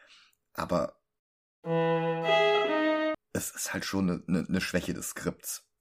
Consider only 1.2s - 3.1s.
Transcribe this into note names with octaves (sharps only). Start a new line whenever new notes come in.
E3
G#4 E5
D#4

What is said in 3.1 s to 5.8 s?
es ist halt schon eine, eine, eine Schwäche des Skripts.